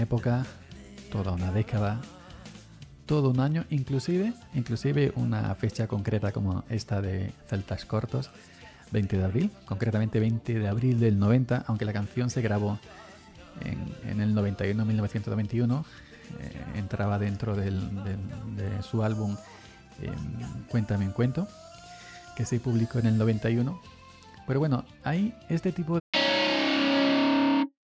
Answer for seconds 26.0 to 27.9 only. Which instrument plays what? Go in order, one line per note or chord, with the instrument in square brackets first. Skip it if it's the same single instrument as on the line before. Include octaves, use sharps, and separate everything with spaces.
[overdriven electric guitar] C#4 D#4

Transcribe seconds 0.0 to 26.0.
época, toda una década, todo un año, inclusive, inclusive una fecha concreta como esta de Celtas Cortos, 20 de abril, concretamente 20 de abril del 90, aunque la canción se grabó en, el 91, 1991, eh, entraba dentro de su álbum em, Cuéntame un cuento, que se publicó en el 91. Pero bueno, hay este tipo